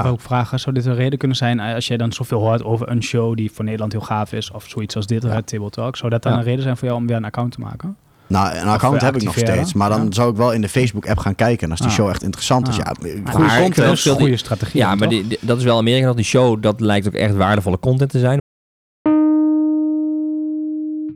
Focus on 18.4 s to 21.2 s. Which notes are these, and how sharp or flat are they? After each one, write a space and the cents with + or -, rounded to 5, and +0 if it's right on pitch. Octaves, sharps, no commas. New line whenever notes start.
D#4 -20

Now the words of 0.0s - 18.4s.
wil ik ook vragen. Zou dit een reden kunnen zijn eh, als jij dan zoveel hoort over een show die voor Nederland heel gaaf is, of zoiets als dit, Ja. Red Table Talk, zou dat dan Ja. een reden zijn voor jou om weer een account te maken? Nou, een account eh, heb ik nog steeds. Maar dan Ja. zou ik wel in de Facebook-app gaan kijken. En als die Ah. show echt interessant is. Ah. Ja, Maar goede ik content. die- goede strategie. Ja, maar die, die- dat is wel Amerika nog. Die show, dat lijkt ook echt waardevolle content te zijn.